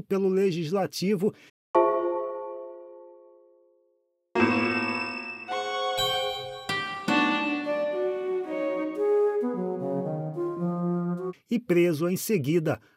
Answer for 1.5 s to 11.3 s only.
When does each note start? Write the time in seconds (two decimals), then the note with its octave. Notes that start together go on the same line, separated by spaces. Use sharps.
1.75 F4 G#4 C5 E5 A5 C#6
4.35 A2 A#3 B3 F4 F#4 E7
5.48 G#4 C5 F#5 C#6
5.98 G5
6.69 G4
7.08 A3 B3 D4 D#4 F#4
7.65 D5
7.94 F#4
8.47 D#4 C#5
8.97 G#4
9.42 B3
9.55 F#3
9.80 C#3
10.03 D#3
10.35 F4
10.58 F3
11.18 F#4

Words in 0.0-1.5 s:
pelo legislativo